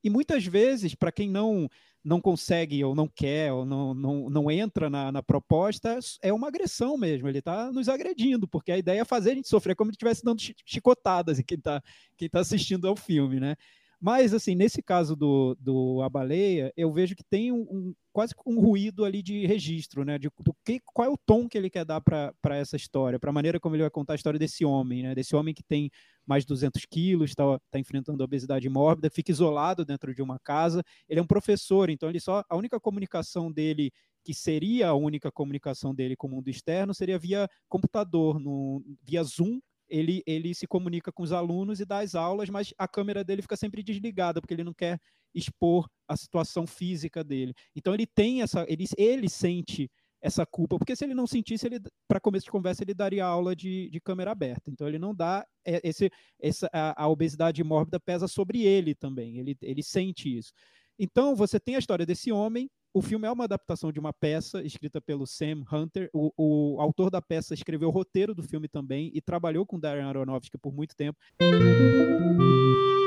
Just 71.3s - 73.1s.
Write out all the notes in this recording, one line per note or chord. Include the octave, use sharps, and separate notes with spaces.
F3 C5
A4
A#2 A#4
C4
E4
F3
C3 G4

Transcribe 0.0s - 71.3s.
E muitas vezes, para quem não não consegue ou não quer ou não, não, não entra na, na proposta, é uma agressão mesmo. Ele está nos agredindo, porque a ideia é fazer a gente sofrer como se estivesse dando chicotadas em quem está quem tá assistindo ao filme, né? Mas, assim, nesse caso do, do A Baleia, eu vejo que tem um, quase um ruído ali de registro, né? De, do que, qual é o tom que ele quer dar para essa história, para a maneira como ele vai contar a história desse homem, né? Desse homem que tem mais de 200 quilos, está tá enfrentando obesidade mórbida, fica isolado dentro de uma casa. Ele é um professor, então ele só a única comunicação dele que seria a única comunicação dele com o mundo externo seria via computador, no, via Zoom, ele, ele se comunica com os alunos e dá as aulas, mas a câmera dele fica sempre desligada, porque ele não quer expor a situação física dele. Então ele tem essa, ele, ele sente essa culpa, porque se ele não sentisse, ele para começo de conversa ele daria aula de, de câmera aberta. Então ele não dá é, esse, essa a, a obesidade mórbida pesa sobre ele também. Ele, ele sente isso. Então você tem a história desse homem o filme é uma adaptação de uma peça escrita pelo Sam Hunter. O, o, autor da peça escreveu o roteiro do filme também e trabalhou com Darren Aronofsky por muito tempo.